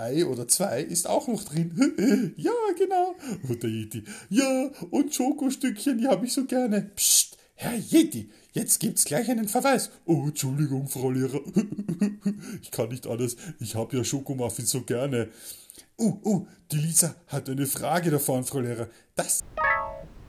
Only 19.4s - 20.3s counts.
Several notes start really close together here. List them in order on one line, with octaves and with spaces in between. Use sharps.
D#5 A#5 C#5 A5 E5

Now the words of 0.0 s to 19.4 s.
Ei oder zwei ist auch noch drin. ja, genau. Und der Yeti. Ja, und Schokostückchen, die habe ich so gerne. Psst, Herr Yeti, jetzt gibt's gleich einen Verweis. Oh, Entschuldigung, Frau Lehrer. ich kann nicht alles. Ich habe ja Schokomuffins so gerne. Uh, uh, die Lisa hat eine Frage davon, Frau Lehrer. Das